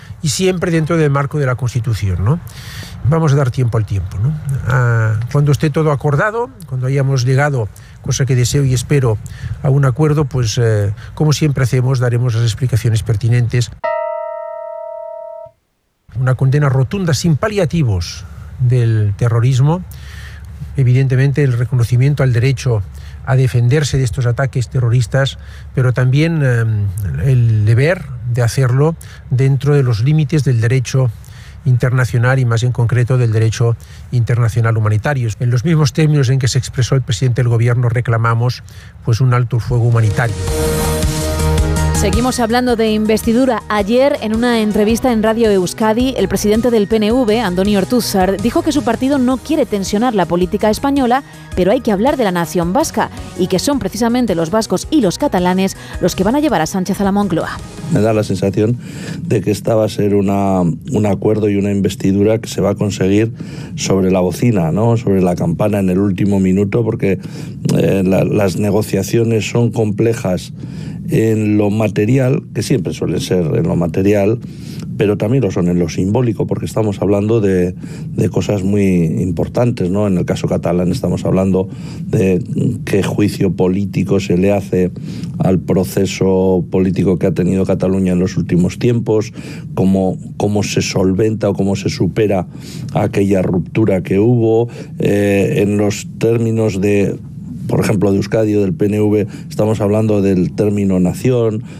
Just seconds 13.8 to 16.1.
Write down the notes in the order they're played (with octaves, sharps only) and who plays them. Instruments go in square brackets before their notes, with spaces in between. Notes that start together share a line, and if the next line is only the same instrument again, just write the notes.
[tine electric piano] D#5 E5 A#5